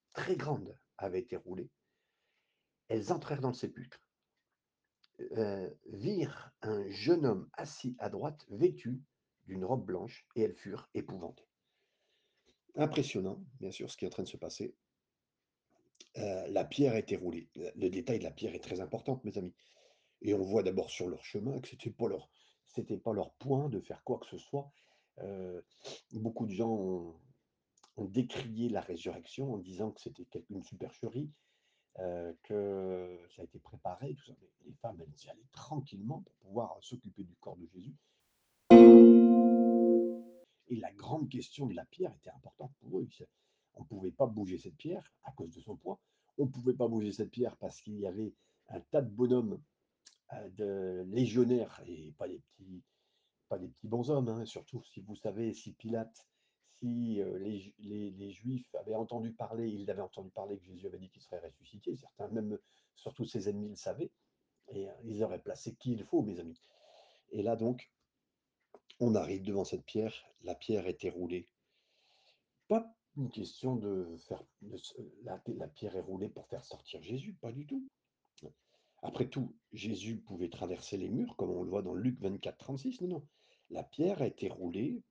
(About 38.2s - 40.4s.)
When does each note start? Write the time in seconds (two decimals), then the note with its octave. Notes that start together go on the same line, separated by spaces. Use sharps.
38.70 A#3 B3 F4 C5 F5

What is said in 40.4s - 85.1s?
Et la grande question de la pierre était importante pour eux. On ne pouvait pas bouger cette pierre à cause de son poids. On ne pouvait pas bouger cette pierre parce qu'il y avait un tas de bonhommes, euh, de légionnaires, et pas des petits, pas des petits bonshommes, hein, surtout si vous savez, si Pilate, si euh, les, les, Juifs avaient entendu parler, ils avaient entendu parler que Jésus avait dit qu'il serait ressuscité, certains, même surtout ses ennemis le savaient, et euh, ils auraient placé qui il faut, mes amis. Et là donc, on arrive devant cette pierre, la pierre était roulée. Pas une question de faire. la, pierre est roulée pour faire sortir Jésus, pas du tout. Après tout, Jésus pouvait traverser les murs, comme on le voit dans Luc 24, 36. Non, non. La pierre a été roulée